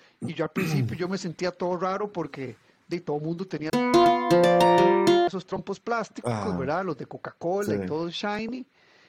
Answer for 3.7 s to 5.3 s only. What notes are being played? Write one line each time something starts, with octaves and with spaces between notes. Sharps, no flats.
B3
F4
F4
F3
D5
A#5
G3
F4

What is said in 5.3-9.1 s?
esos trompos plásticos, Ajá. ¿verdad? Los de Coca-Cola Sí. y todo shiny.